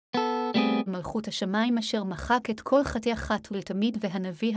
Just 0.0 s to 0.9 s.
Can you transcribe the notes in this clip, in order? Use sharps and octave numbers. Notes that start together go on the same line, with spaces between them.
B3 A4
G3 A3 B3 C4 G#4